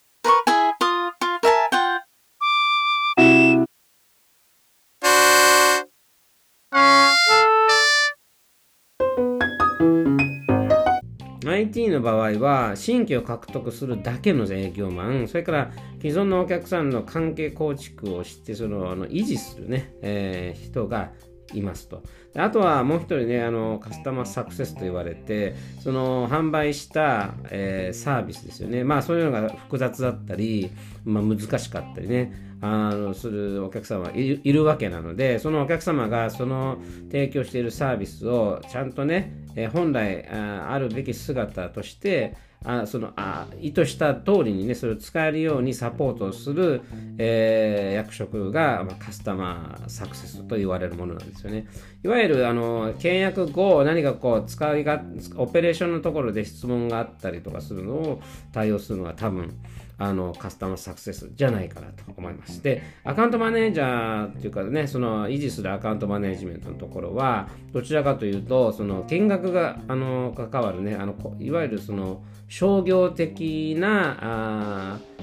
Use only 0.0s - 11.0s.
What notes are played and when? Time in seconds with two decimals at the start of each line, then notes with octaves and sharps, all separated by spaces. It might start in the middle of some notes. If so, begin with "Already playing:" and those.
0.24 A#4 B4 B5 C#6
0.47 E4 G#4 E5 G#5
0.81 F4 F5 D#6
1.21 F4 F5
1.43 A#4 E5 G#5 A5
1.72 F4 F#5 G5
2.41 D6
3.17 C3 E4 F#4 E7
5.04 D4 F#4 C5
6.74 C#4 F5
7.28 A4
7.68 D5
9.00 C5
9.17 B3
9.41 G#6
9.60 D#6
9.80 E3
10.05 C#3
10.19 D#7
10.49 G#1
10.70 D#5
10.86 F#5